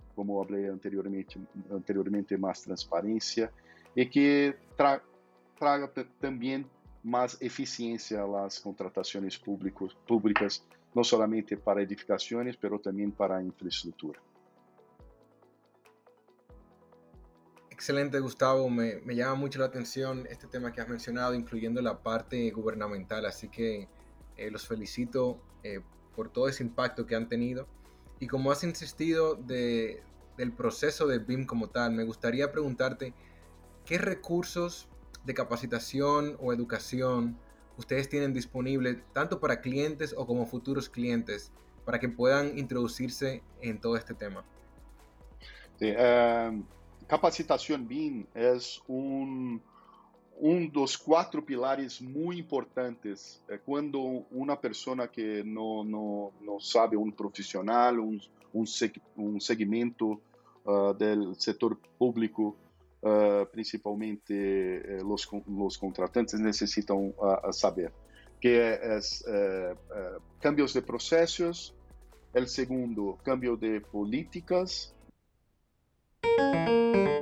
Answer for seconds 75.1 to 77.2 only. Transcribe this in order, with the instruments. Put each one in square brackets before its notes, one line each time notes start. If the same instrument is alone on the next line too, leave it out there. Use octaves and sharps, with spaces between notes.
[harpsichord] A#4
C#4
E3
A#3
G3
D3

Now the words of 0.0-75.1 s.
como falei anteriormente, anteriormente mais transparência e que tra traga também mais eficiência às contratações públicas, não somente para edificações, mas também para a infraestrutura. Excelente, Gustavo. Me, llama mucho la atención este tema que has mencionado, incluyendo la parte gubernamental. Así que eh, los felicito eh, por todo ese impacto que han tenido. Y como has insistido de, del proceso de BIM como tal, me gustaría preguntarte qué recursos de capacitación o educación ustedes tienen disponible tanto para clientes o como futuros clientes para que puedan introducirse en todo este tema? Sí, eh, capacitación BIM es un, um dos quatro pilares muito importantes é quando uma pessoa que não, não, não sabe, profissional, um, um, seg, um segmento uh, do setor público, uh, principalmente uh, os, os contratantes, necessitam uh, saber que é, é cambios de processos, o segundo, cambio de políticas,